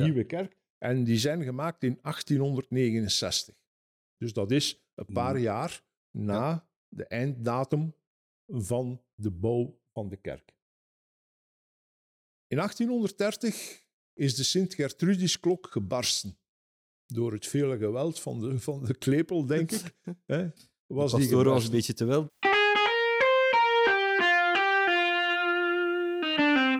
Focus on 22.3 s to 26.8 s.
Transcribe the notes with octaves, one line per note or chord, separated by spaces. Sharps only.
G4
G#4
G#4
A#4
C5
A#4
G4
F4
G4
F4
D#4
D4
C4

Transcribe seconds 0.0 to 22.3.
nieuwe kerk. En die zijn gemaakt in 1869. Dus dat is een paar Mm. jaar na de einddatum van de bouw van de kerk. In 1830 is de Sint-Gertrudisklok gebarsten. Door het vele geweld van de, van de klepel, denk ik. hè, was de die was een beetje te wild.